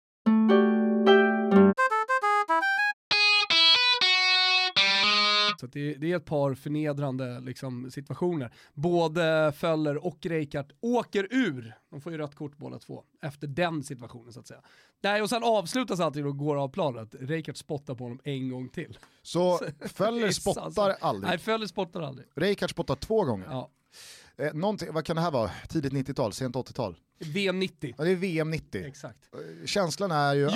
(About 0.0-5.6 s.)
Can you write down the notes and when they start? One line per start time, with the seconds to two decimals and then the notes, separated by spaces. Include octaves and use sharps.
0.26 A3
0.48 F#4 G4 D5
1.06 G4 E5 G5
1.51 G2 G3
1.78 C5
1.91 A4
2.09 C5
2.23 G#4
2.49 E4
2.61 G5
2.78 G#5
3.12 G#4
3.51 E4
3.76 B4
4.02 F#4
4.77 G3
5.03 G#3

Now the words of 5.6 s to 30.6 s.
Så det, det är ett par förnedrande liksom, situationer. Både Föller och Reykjart åker ur, de får ju rött kort båda två, efter den situationen så att säga. Nej, och sen avslutas alltid och går av planen att spottar på honom en gång till. Så Föller spottar aldrig. Nej, Föller spottar aldrig. Reykjart spottar två gånger. Ja. Eh, vad kan det här vara? Tidigt 90-tal, sent 80-tal? VM 90. Ja, det är VM 90. Exakt. Eh, Känslan är ju att...